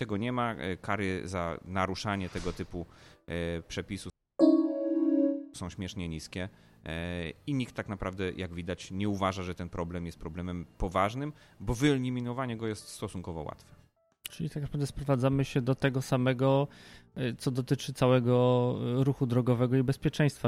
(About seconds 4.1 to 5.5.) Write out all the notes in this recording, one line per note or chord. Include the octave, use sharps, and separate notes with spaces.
C#4 D#4 E4 C#5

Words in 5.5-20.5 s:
są śmiesznie niskie. I nikt tak naprawdę, jak widać, nie uważa, że ten problem jest problemem poważnym, bo wyeliminowanie go jest stosunkowo łatwe. Czyli tak naprawdę sprowadzamy się do tego samego, y, co dotyczy całego ruchu drogowego i bezpieczeństwa,